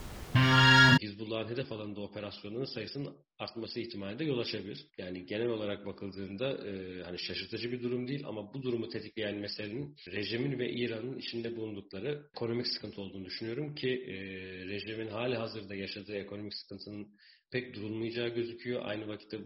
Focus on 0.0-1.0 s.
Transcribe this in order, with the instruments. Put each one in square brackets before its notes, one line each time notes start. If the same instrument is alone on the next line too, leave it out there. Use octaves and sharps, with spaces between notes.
[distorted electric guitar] C3 [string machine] A#5 F6 G#6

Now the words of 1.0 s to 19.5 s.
Hizbullah'ın hedef alanında operasyonların sayısının artması ihtimali de yol açabilir. Yani genel olarak bakıldığında e, hani şaşırtıcı bir durum değil ama bu durumu tetikleyen meselenin rejimin ve İran'ın içinde bulundukları ekonomik sıkıntı olduğunu düşünüyorum ki e, rejimin hali hazırda yaşadığı ekonomik sıkıntının pek durulmayacağı gözüküyor. Aynı vakitte